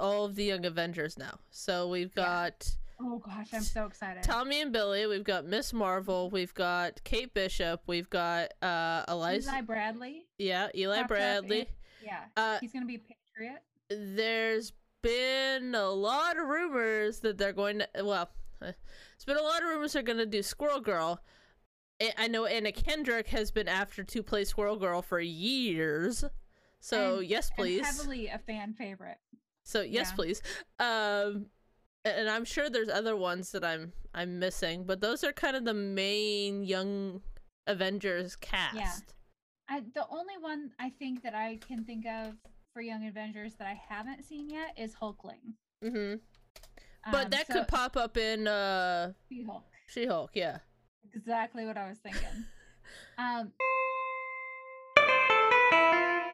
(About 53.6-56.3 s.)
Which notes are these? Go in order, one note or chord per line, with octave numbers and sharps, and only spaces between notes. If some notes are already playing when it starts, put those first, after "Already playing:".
Already playing: C5
D5
C5
A4
B4
E4
F4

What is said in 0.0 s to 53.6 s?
all of the Young Avengers now. So we've Yeah. got. oh gosh, I'm so excited. Tommy and Billy. We've got Miss Marvel. We've got Kate Bishop. We've got uh Eliza. Eli Bradley. yeah, Eli popped Bradley. in- Yeah, Uh, he's gonna be Patriot. there's been a lot of rumors that they're going to. Well, it's been a lot of rumors they're going to do Squirrel Girl. I know Anna Kendrick has been after to play Squirrel Girl for years. So And- yes, and please. heavily a fan favorite. So yes, Yeah. please. Um, and I'm sure there's other ones that I'm I'm missing, but those are kind of the main young Avengers cast. Yeah. I, the only one I think that I can think of for Young Avengers that I haven't seen yet is Hulkling. Mm-hmm. But Um, that so- could pop up in uh She-Hulk. She-Hulk, yeah. exactly what I was thinking. um,